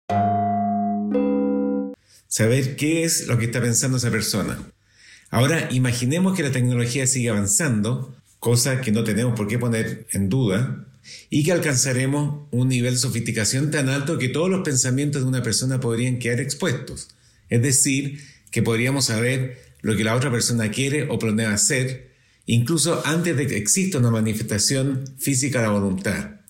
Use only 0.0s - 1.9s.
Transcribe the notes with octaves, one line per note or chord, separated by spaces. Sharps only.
G#2 F5
C#4 B4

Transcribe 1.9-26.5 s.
saber qué es lo que está pensando esa persona. Ahora, imaginemos que la tecnología sigue avanzando, cosa que no tenemos por qué poner en duda, y que alcanzaremos un nivel de sofisticación tan alto que todos los pensamientos de una persona podrían quedar expuestos. Es decir, que podríamos saber lo que la otra persona quiere o planea hacer, incluso antes de que exista una manifestación física de la voluntad.